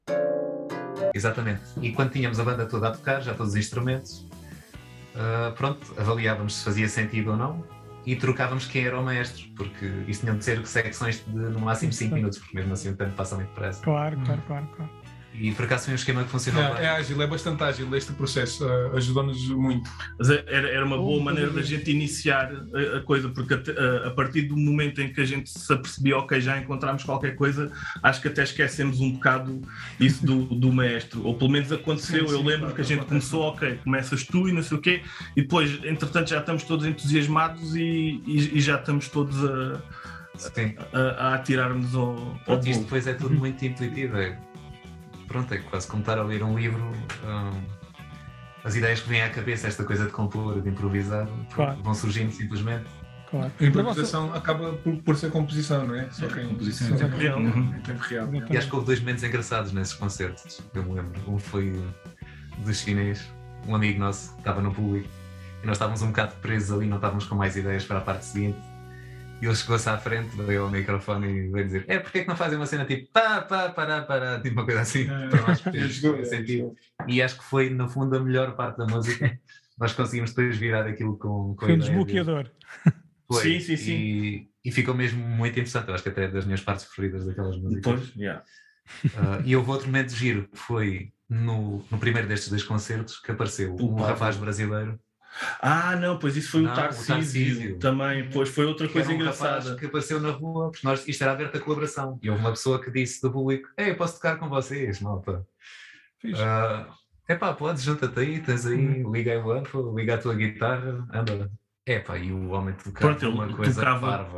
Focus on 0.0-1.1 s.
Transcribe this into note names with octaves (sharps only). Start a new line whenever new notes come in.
D3 F3 C4 C#4 C#5
C3 F3 F4 G4 G#4 B4
A#2 F3 G3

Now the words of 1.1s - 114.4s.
Exatamente. E quando tínhamos a banda toda a tocar já todos os instrumentos uh, pronto avaliávamos se fazia sentido ou não e trocávamos quem era o maestro porque isso tinham de ser secções de no máximo 5 minutos porque mesmo assim o tempo passa muito depressa. Claro claro claro, claro. E por acaso foi um esquema que funcionou é, bem. É ágil, é bastante ágil este processo, uh, ajudou-nos muito. Era, era uma boa maneira da gente iniciar a, a coisa, porque a, a, partir do momento em que a gente se apercebia, ok, já encontramos qualquer coisa, acho que até esquecemos um bocado isso do, do maestro. Ou pelo menos aconteceu, sim, sim, eu lembro que a gente começou, ok, começas tu e não sei o quê, e depois, entretanto, já estamos todos entusiasmados e, e, e já estamos todos a. A, a, atirar-nos ao, ao Isto depois é tudo muito intuitivo. É pronto, é quase como estar a ler um livro. Um, as ideias que vêm à cabeça, esta coisa de compor, de improvisar, claro. vão surgindo simplesmente. Claro. A improvisação acaba por, por, ser composição, não é? Só que é composição em tempo real. Uhum. Em tempo real. E acho que houve dois momentos engraçados nesses concertos, eu me lembro. Um foi do chinês, um amigo nosso estava no público e nós estávamos um bocado presos ali, não estávamos com mais ideias para a parte seguinte e ele chegou-se à frente, veio ao microfone e veio dizer: É, porque é que não fazem uma cena tipo pá, pá, pará, pará, tipo uma coisa assim, é, para nós sentido. E acho que foi, no fundo, a melhor parte da música. Nós conseguimos depois virar aquilo com. com foi um desbloqueador. Foi, sim, sim, sim. E, e, ficou mesmo muito interessante. Eu acho que até é das minhas partes preferidas daquelas músicas. Depois, yeah. Uh, e houve outro momento de giro que foi no, no primeiro destes dois concertos que apareceu um rapaz brasileiro ah, não, pois isso foi não, o, Tarcísio, o Tarcísio também, pois foi outra coisa um engraçada. que apareceu na rua, porque nós, isto era aberta a colaboração. E houve uma pessoa que disse do público: Ei, eu posso tocar com vocês, malta. Uh, epá, podes, junta-te aí, tens aí, hum. liga aí o amplo, liga a tua guitarra, anda. Epá, e o homem tocava Pronto, uma coisa tocava parva.